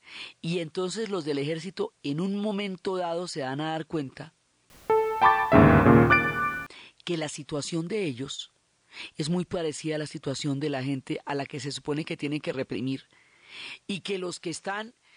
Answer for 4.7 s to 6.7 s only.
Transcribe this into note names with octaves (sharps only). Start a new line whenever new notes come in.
A4
G5 A5 B5 C#6 D6 A6
G1 D#2 G#2 C#3 E5
D#2 A#2 C#3
D6 F#6 A6 D7